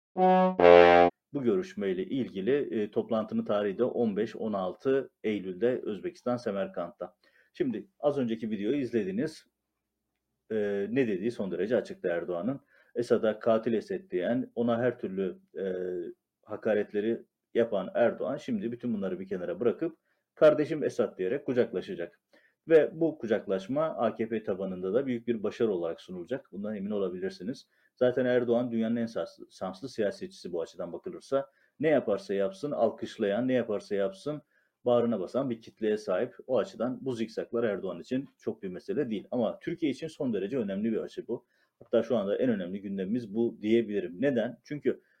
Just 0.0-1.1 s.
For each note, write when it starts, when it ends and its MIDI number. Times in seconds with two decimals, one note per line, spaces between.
0.17 0.47 54
0.60 1.05 41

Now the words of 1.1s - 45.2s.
bu görüşmeyle ilgili e, toplantının tarihi de 15-16 Eylül'de Özbekistan Semerkant'ta. Şimdi az önceki videoyu izlediniz. E, ne dediği son derece açıktı Erdoğan'ın. Esad'a katil Esed diyen, ona her türlü e, hakaretleri yapan Erdoğan şimdi bütün bunları bir kenara bırakıp kardeşim Esad diyerek kucaklaşacak. Ve bu kucaklaşma AKP tabanında da büyük bir başarı olarak sunulacak. Bundan emin olabilirsiniz. Zaten Erdoğan dünyanın en şanslı siyasetçisi bu açıdan bakılırsa. Ne yaparsa yapsın alkışlayan, ne yaparsa yapsın bağrına basan bir kitleye sahip. O açıdan bu zikzaklar Erdoğan için çok bir mesele değil. Ama Türkiye için son derece önemli bir açı bu. Hatta şu anda en önemli gündemimiz bu diyebilirim. Neden? Çünkü